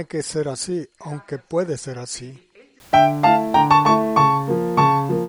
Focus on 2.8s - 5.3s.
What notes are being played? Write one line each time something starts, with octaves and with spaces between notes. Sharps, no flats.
D3 E5 G5
A3 E4 F5 A5
D3 G5 A#5
A5 C#6
A3 E4 A5 C#6
C#3 A5 C#6
F3 A#3
C#3 A5 C#6
F3 A#3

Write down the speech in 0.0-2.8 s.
que ser así, aunque puede ser así.